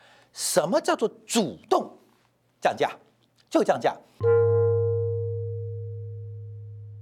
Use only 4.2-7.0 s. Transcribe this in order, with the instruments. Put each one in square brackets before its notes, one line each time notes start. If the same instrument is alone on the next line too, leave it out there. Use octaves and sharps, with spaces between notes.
[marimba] G#2 A#4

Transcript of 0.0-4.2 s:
什么叫做主动降价？就降价。